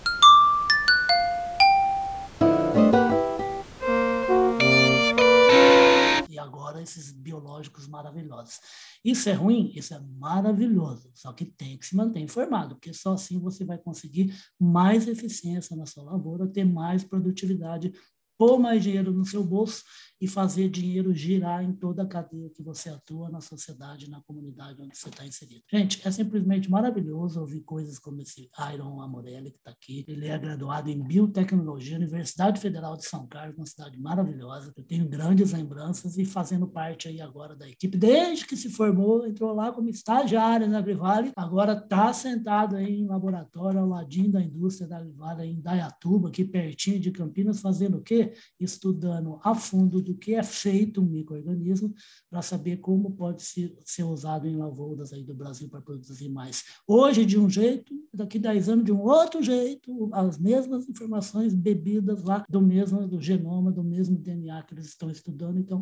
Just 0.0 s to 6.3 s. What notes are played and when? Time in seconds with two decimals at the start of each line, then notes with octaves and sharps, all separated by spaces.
0.06 F6
0.22 D6
0.70 A6
0.88 F#6
1.09 F5
1.60 G5
2.41 D3 F3 B3 D#4 E4
2.74 G3 A3 D4 A#4 C5 D#5
2.92 A#3 G4 A#4 B4 F#5
3.09 E4 G4
3.39 G4
3.82 A#3 C5
4.29 A#3 F#4
4.61 C3 D5
5.18 B4 D5 D#5
5.50 C#4 D#4 F4 A4